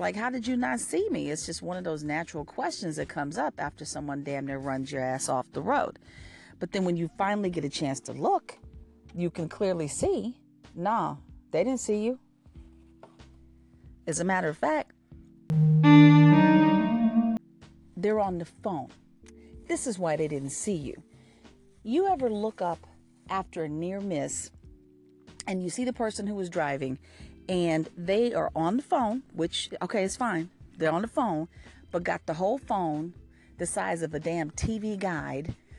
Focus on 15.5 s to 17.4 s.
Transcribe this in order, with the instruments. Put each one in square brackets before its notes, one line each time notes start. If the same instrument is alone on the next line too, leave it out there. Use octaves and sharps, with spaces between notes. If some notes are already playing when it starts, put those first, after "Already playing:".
Already playing: [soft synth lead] D#3
[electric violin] D4
[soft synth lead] F#3 [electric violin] D#4
[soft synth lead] G3
A3
A#3
A3
A#3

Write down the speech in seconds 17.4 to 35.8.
they're on the phone. This is why they didn't see you. You ever look up after a near miss and you see the person who was driving and they are on the phone, which, okay, it's fine. They're on the phone, but got the whole phone the size of a damn TV guide